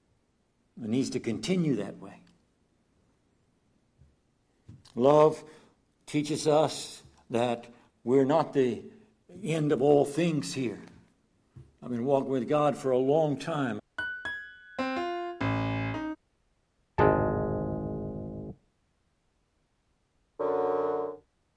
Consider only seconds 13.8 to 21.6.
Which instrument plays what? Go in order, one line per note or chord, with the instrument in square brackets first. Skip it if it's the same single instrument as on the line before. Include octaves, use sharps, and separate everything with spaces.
[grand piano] F#6
G#6
C4
F4
A1
D#4
[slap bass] D1 F2 C3 [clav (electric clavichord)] G#1 G#3 A5
[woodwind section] F#2 D3